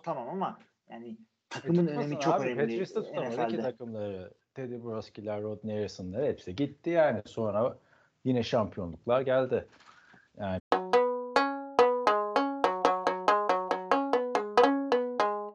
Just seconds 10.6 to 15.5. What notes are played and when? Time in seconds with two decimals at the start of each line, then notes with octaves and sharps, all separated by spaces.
10.72 F#3
10.93 B3
11.36 C#4
11.79 B3
12.07 G#3
12.36 C#4
12.64 F#3
12.85 F#3
13.07 F#3
13.28 G#3
13.49 F#3
13.71 F#3
13.91 C#4
14.13 B3
14.35 G#3
14.57 B3
14.63 C#4
14.92 B3
15.20 G#3